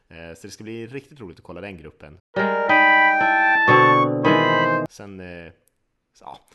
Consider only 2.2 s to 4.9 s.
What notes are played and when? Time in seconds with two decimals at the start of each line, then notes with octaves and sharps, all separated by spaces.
2.36 G3 G#3 A#4
2.69 D#4 G5 B5
3.21 E4 A5
3.68 B2 D3 C4 C#6
4.25 D#3 E3 G#3 C5 B5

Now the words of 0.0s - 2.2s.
Eh, så det ska bli riktigt roligt att kolla den gruppen.